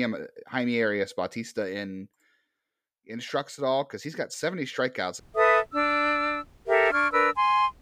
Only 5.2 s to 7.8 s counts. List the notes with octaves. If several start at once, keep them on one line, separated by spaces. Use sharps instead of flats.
A4 B4 E5 D#6
D4 E6
G4 A4 A#4 E5
D4 C#6 F6 G#6
D4 A#4 B4 E6
G#5 C6